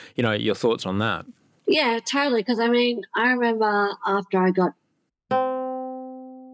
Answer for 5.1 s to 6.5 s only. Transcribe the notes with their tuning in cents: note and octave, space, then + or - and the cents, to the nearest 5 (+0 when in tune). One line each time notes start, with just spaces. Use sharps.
C4 -20